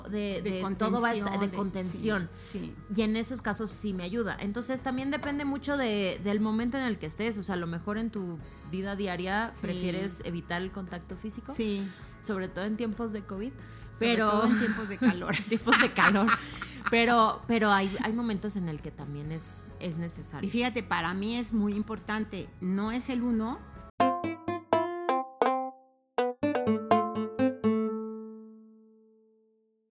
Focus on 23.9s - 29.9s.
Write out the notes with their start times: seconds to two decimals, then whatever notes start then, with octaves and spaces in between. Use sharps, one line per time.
24.00 C4 F4
24.24 E4
24.48 F4
24.73 E4 F4
25.09 C4
25.42 B3
25.46 C4
26.18 B3
26.43 D4
26.55 B3
26.67 A3
26.91 A3 F4
27.15 A3
27.39 C4
27.64 A3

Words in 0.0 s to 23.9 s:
de, de, todo va de contención. Y en esos casos sí me ayuda. Entonces también depende mucho de, del momento en el que estés. O sea, a lo mejor en tu vida diaria prefieres evitar el contacto físico. Sí. Sobre todo en tiempos de COVID. Sobre pero todo en tiempos de calor. tiempos de calor. Pero, pero hay, hay momentos en el que también es, es necesario. Y fíjate, para mí es muy importante, no es el uno,